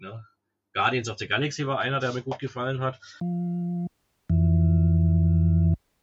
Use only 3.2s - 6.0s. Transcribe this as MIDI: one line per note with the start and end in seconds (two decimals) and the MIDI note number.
3.21 3.87 53
4.30 5.74 41
4.30 5.74 52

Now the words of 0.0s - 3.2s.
ne? Guardians of the Galaxy war einer, der mir gut gefallen hat.